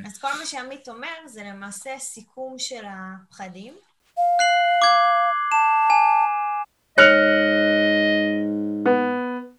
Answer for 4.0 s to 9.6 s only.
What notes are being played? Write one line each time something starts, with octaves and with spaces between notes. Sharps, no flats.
F5
F#6 C7 F#7
D6 G#6
A5 E7
G#5
G#2 C#5 D#5 F6 F#6 C#7 F7
B3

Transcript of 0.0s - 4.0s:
אז כל מה שעמית אומר זה למעשה סיכום של הפחדים,